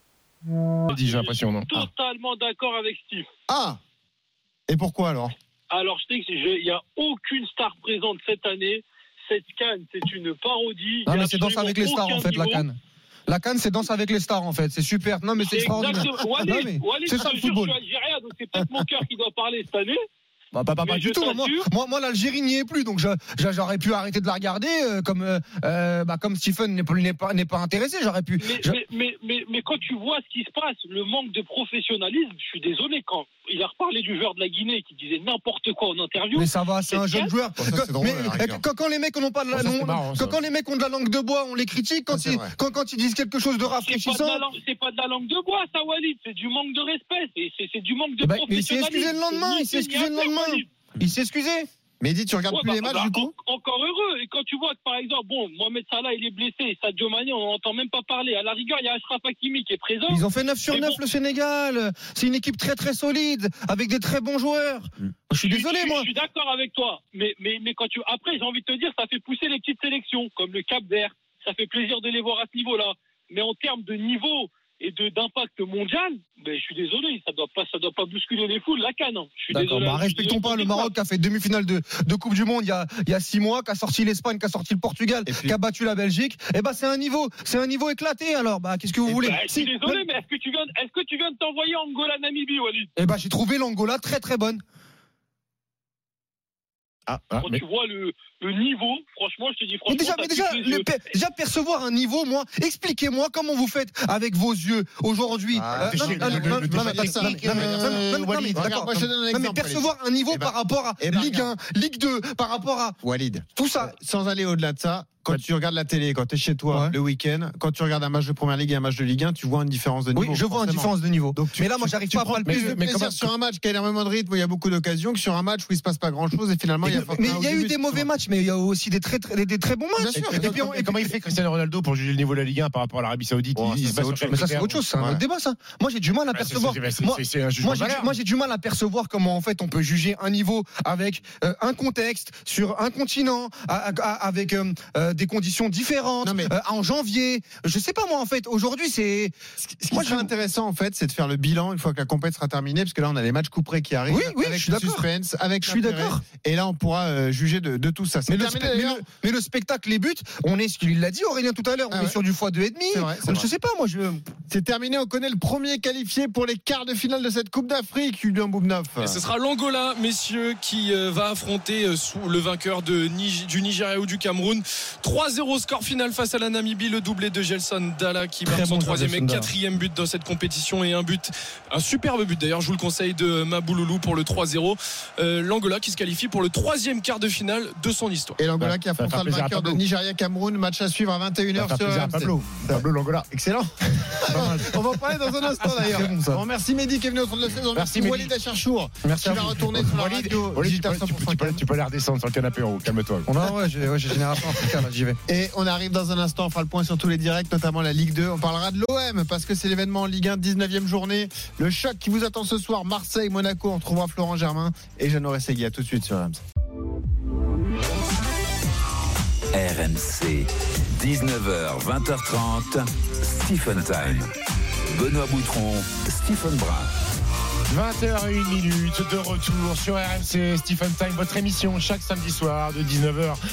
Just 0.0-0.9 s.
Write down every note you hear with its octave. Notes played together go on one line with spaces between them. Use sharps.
E3